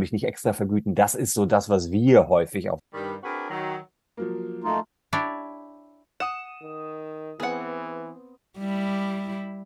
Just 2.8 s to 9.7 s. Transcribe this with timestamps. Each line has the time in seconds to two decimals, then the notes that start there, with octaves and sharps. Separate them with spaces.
2.94 G2 D#3 G3
3.23 C4 D4 F#4 G#4 A#4 B4
3.50 D#3 F#3
4.17 F3 F#3 A#3
4.64 A3 D#4 F4
5.13 D4 E4 G4 C#5 D5
6.20 F#5 D#6 E7
6.62 D#3
7.40 E3 B3 C4 G#4 F#5
8.58 G3 E4